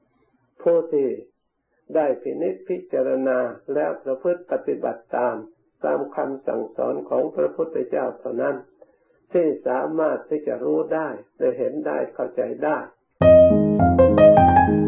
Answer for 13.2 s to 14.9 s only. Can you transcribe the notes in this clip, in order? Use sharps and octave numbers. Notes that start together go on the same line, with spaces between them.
F2 D#5
D#3 G#3
F2 F5
C5
D#3 G#3
D#5
F2 G5
G5
G#5
D#3 G#3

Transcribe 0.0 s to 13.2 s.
ผู้ที่ได้พินิจพิจารณาแล้วประพฤติปฏิบัติตามตามคำสั่งสอนของพระพุทธเจ้าเท่านั้นที่สามารถที่จะรู้ได้ได้เห็นได้เข้าใจได้